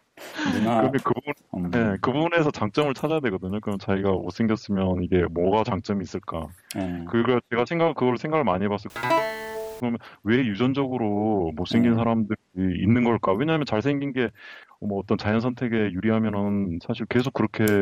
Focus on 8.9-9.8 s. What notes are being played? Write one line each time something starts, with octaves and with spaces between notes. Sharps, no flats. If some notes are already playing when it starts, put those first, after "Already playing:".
A#2
B2
E4
A3